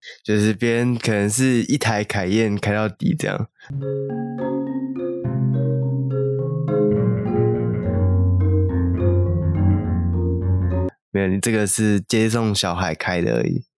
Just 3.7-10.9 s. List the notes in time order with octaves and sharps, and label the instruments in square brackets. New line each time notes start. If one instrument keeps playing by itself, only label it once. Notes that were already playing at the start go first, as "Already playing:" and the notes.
Already playing: [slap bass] C#3
[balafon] G#4 C5
A#3
C#4 F#4 C5
C4
F4 C5
[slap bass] C3 [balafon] G#3
[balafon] D#4 A#4 C#5
C#4
G#4 C5
D#3
G#3 D#4 G#4 C5
[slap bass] G#2
[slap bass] A#2 [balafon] F#3
[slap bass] G#2
[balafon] A#3 F4 G#4
[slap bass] A#2
[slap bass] A#2 [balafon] F3
[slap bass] G#2
[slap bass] F2 [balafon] A#3 D#4 A#4 C#5
[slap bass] F#2
[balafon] C4
D#4 A#4
[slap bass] F2 [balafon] C4
[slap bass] G#2
[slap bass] F#2 [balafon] F4 C5
[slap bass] F2 [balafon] D#3
[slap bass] F2
[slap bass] F#2 [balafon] F#3 A#3 D#4
[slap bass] G#2
[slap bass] F2 [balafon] A#3
[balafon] C#4 F4 A#4
[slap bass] F#2 [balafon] F#3
[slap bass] F2
[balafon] C#4 F#4 C#5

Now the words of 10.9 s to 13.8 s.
没有，你这个是接送小孩开的而已。